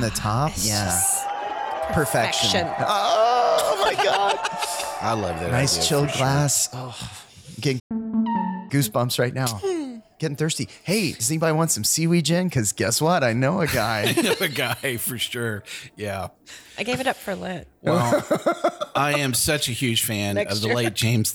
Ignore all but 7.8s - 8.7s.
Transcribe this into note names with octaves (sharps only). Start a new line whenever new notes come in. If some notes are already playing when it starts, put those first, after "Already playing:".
A3
A3
A#5
F#3 A5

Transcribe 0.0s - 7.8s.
the top, It's yeah, perfection. perfection. Oh my god, I love that. nice chilled for sure. glass. Oh, getting